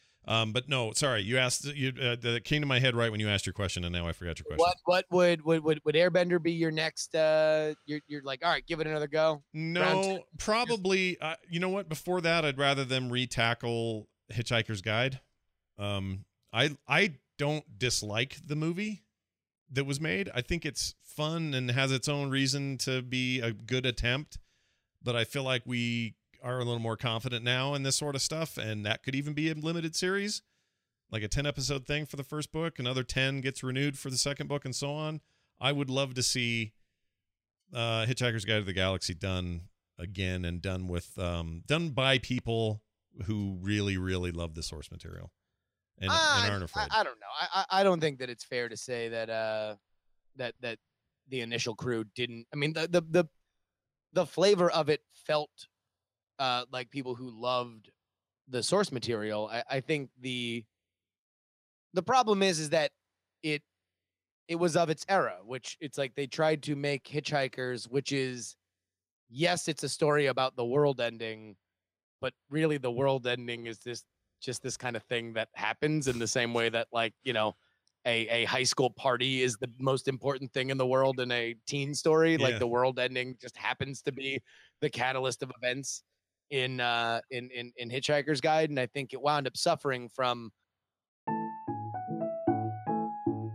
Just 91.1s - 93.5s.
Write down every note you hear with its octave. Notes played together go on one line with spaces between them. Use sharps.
E3 A3 A5
A2 G#5
F#5
E3 A3
E5
A2 F#5
E3 A3 G#5
A2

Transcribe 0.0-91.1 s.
Um, but no, sorry. You asked. You uh, that came to my head right when you asked your question, and now I forgot your question. What what would would would, would Airbender be your next? uh You're you're like, all right, give it another go. No, probably. Uh, you know what? Before that, I'd rather them retackle Hitchhiker's Guide. Um, I I don't dislike the movie that was made. I think it's fun and has its own reason to be a good attempt. But I feel like we are a little more confident now in this sort of stuff, and that could even be a limited series. like a 10 episode thing for the first book, another 10 gets renewed for the second book, and so on. I would love to see uh, Hitchhiker's Guide to the Galaxy done again and done with um, done by people who really, really love the source material and, Ah, and aren't afraid. I, I don't know. I, I I don't think that it's fair to say that uh that that the initial crew didn't. I mean the the the the flavor of it felt uh like people who loved the source material. I, I think the the problem is is that it it was of its era, which it's like they tried to make Hitchhikers, which is yes, it's a story about the world ending, but really the world ending is this just this kind of thing that happens in the same way that like you know a, a high school party is the most important thing in the world in a teen story Yeah. like the world ending just happens to be the catalyst of events in uh in in, in hitchhiker's guide and i think it wound up suffering from